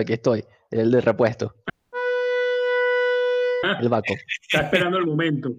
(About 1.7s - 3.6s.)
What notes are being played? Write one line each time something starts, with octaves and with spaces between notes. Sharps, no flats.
B4